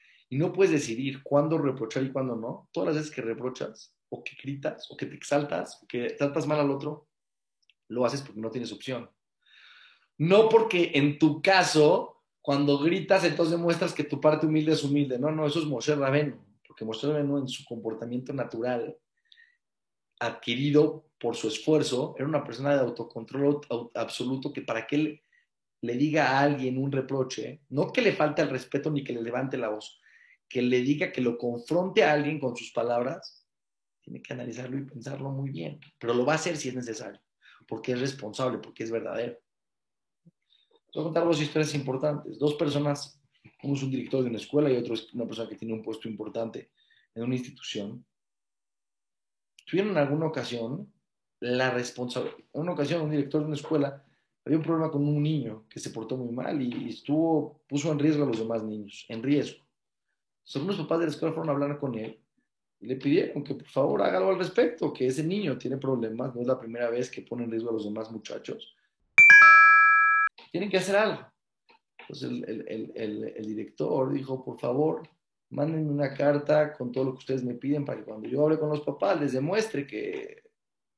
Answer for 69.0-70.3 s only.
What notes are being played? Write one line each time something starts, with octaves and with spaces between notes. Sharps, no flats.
D7
G#6
E6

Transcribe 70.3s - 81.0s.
tienen que hacer algo. Entonces el, director dijo, por favor, mándenme una carta con todo lo que ustedes me piden para que cuando yo hable con los papás les demuestre que